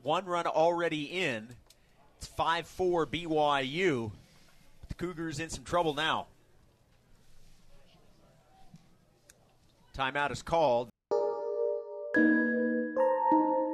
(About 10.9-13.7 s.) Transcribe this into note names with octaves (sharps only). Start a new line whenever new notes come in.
G#4 A#4 D5
A#3 D#4 B4 G#6
C5 A5 A#5
D#4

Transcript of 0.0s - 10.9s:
One run already in. It's 5 4 BYU. The Cougars in some trouble now. Timeout is called.